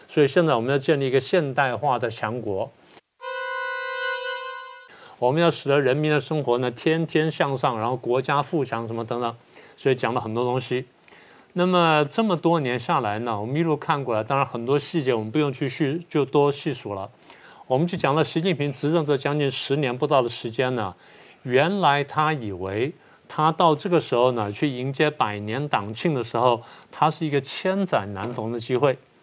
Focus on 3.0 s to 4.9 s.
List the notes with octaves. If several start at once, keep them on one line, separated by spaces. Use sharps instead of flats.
B4 C5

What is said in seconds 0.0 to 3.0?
所以现在我们要建立一个现代化的强国，